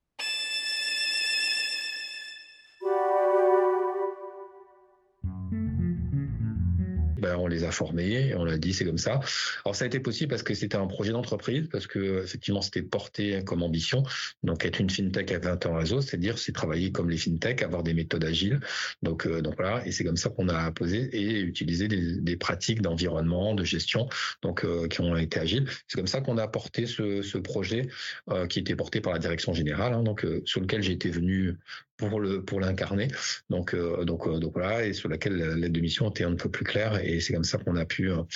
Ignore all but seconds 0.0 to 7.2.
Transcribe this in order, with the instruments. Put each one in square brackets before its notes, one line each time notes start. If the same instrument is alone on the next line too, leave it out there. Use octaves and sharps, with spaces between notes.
[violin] A6 E7
[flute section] F#4 G4 D5 B5
[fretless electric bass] F#2
A3
F1
F3
D#1
C#3
A1
A2
F2
F#3
D#2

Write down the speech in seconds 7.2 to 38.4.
Ben on les a formés. Et on l'a dit, c'est comme ça. Alors ça a été possible parce que c'était un projet d'entreprise, parce que effectivement c'était porté comme ambition. Donc être une fintech à 20 ans réseau, c'est-à-dire c'est travailler comme les fintech, avoir des méthode agile. Donc, euh, donc voilà, et c'est comme ça qu'on a posé et utilisé des, des pratiques d'environnement, de gestion, donc euh, qui ont été agiles. C'est comme ça qu'on a porté ce, ce projet euh, qui était porté par la direction générale, hein, donc sur lequel été venu pour le pour l'incarner. Donc donc donc voilà, et sur laquelle l'aide de mission était un peu plus claire, et c'est comme ça qu'on a pu